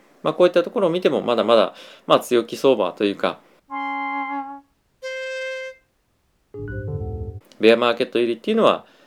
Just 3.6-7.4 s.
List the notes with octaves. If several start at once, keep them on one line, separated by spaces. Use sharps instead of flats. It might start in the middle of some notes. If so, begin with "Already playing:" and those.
C#4 C6
C5
G1 A2 D4 G#4
B1 G2 G4 C5 F#6
E2 D3 A4
C#2 F#5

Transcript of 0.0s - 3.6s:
まあ、こういったところを見てもまだまだ、まあ、強気相場というか